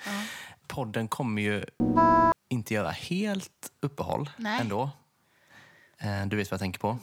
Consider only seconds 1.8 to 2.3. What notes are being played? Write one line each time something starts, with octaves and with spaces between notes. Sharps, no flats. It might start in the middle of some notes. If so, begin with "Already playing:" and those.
Already playing: A#2 F#3 B3 D#4
E4